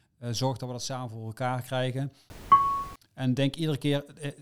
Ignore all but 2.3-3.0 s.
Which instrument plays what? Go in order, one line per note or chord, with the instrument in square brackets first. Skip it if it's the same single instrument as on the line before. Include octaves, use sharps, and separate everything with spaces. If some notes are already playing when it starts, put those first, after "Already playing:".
[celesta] C#6